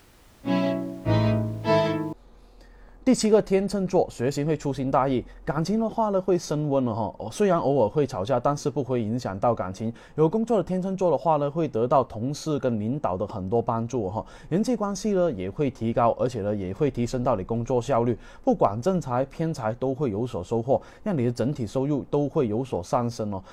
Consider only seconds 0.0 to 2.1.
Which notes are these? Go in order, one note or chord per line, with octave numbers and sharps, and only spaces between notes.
B2 F#3 C#4 E4
A1 A2 E3 G#3 D#4
G#2 D#3 A3 E4 A4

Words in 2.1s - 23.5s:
第七个天秤座，学习会粗心大意，感情的话呢会升温了哈。哦，虽然偶尔会吵架，但是不会影响到感情。有工作的天秤座的话呢，会得到同事跟领导的很多帮助哈。人际关系呢也会提高，而且呢也会提升到你工作效率。不管正财偏财都会有所收获，让你的整体收入都会有所上升哦。